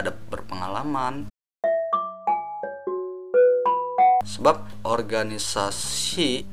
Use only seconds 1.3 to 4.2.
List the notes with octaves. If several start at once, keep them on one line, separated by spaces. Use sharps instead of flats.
E5
D6
G#5
C#5
F#4
B4
B5
F#5